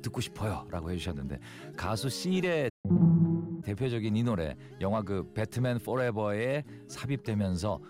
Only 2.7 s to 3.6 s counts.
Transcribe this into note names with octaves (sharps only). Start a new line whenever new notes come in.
G2
F3
G#2
E3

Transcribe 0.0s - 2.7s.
듣고 싶어요 라고 해주셨는데 가수 Seal의